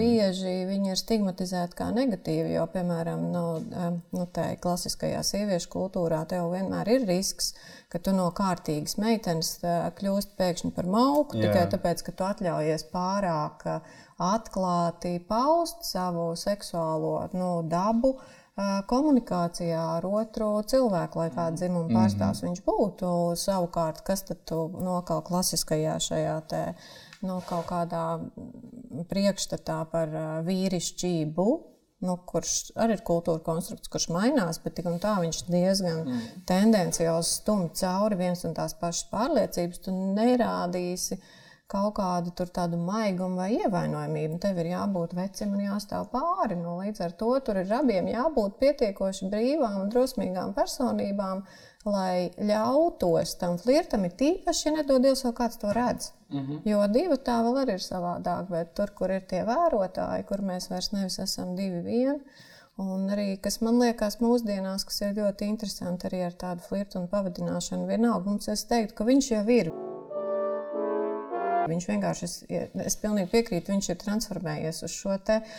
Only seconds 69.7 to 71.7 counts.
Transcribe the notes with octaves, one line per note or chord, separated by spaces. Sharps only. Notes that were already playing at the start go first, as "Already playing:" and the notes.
Already playing: C#3 E3 A3 C#4 F#4
A3 D4 G4 A#4 D5
A3 C#4 E4 G#4
G3 C4 F4 A#4